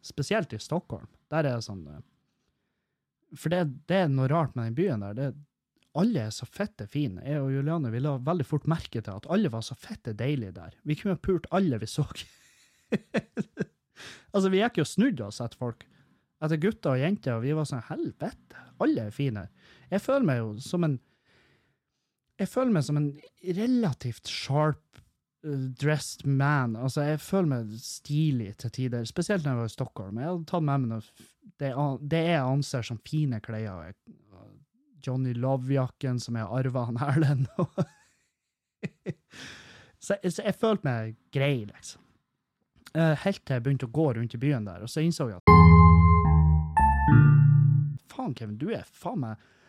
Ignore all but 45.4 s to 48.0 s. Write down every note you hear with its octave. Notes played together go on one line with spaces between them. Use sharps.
E2 G2 G#4 C6 C7
D#2
C#2 A5
A#2 D3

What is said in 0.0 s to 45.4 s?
Spesielt i Stockholm. Der er det sånn eh, For det, det er noe rart med den byen der. Det, alle er så fette fine. Jeg og Juliane vi la veldig fort merke til at alle var så fette deilige der. Vi kunne pult alle vi så. altså, vi gikk jo og snudde oss etter folk. Etter gutter og jenter, og vi var sånn Helvete, alle er fine. Jeg føler meg jo som en Jeg føler meg som en relativt sharp dressed man. Altså, jeg føler meg stilig til tider, spesielt når jeg var i Stockholm. Jeg hadde tatt med meg noe det, jeg anser som fine klær. Johnny Love-jakken som jeg har arva han Erlend. så, så, jeg følte meg grei, liksom. Eh, helt til jeg begynte å gå rundt i byen der, og så innså jeg